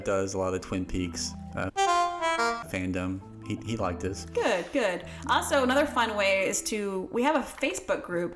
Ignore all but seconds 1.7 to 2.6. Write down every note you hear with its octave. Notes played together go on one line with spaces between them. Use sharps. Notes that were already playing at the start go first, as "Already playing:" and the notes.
G4
F4
E4
A#3